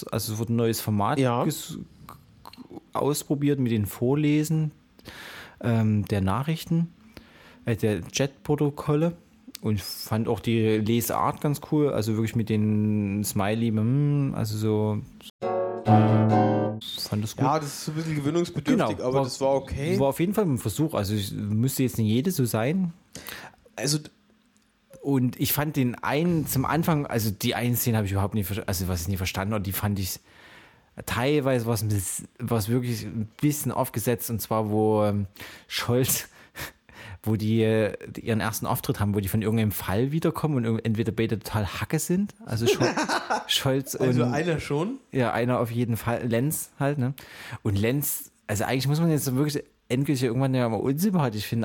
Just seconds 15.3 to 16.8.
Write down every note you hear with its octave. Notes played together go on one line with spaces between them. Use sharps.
A2 F#3 A#3
A2 D3 G3 C4 D#4 G4
D3 G3 C4 D#4 G4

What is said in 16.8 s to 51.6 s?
fand das gut. Ja, das ist so ein bisschen gewöhnungsbedürftig, aber das war okay. War auf jeden Fall ein Versuch. Also müsste jetzt nicht jede so sein. also Und ich fand den einen zum Anfang, also die einen Szene habe ich überhaupt nicht, ver- also was ich nicht verstanden und die fand ich teilweise was, was wirklich ein bisschen aufgesetzt und zwar wo ähm, Scholz, wo die, ihren ersten Auftritt haben, wo die von irgendeinem Fall wiederkommen und entweder beide total Hacke sind, also Schol Scholz und also einer schon. ja, einer auf jeden Fall. Lenz halt, ne? Und Lenz, also eigentlich muss man jetzt so wirklich endgültig irgendwann ja mal unsympathisch finden.